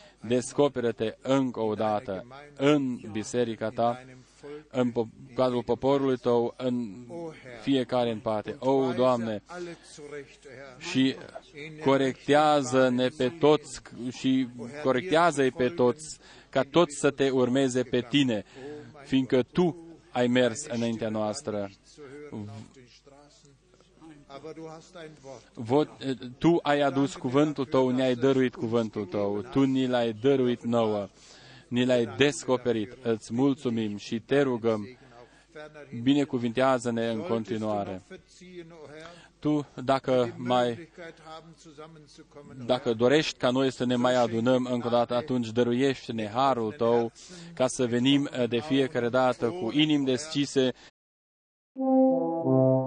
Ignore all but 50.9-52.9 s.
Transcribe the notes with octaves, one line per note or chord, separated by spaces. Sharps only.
C4
E3
C3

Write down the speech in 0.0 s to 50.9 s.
descoperă-te încă o dată în biserica ta, în cadrul poporului tău, în fiecare în parte. O, Doamne, și corectează-ne pe toți și corectează-i pe toți, ca toți să te urmeze pe tine, fiindcă Tu ai mers înaintea noastră. Vot, eh, tu ai adus cuvântul tău, ne-ai dăruit cuvântul tău, tu ni l-ai dăruit nouă, ni l-ai descoperit. Îți mulțumim și te rugăm Binecuvintează-ne în continuare. Tu, dacă mai dacă dorești ca noi să ne mai adunăm încă o dată, atunci dăruiește-ne harul tău ca să venim de fiecare dată cu inimi deschise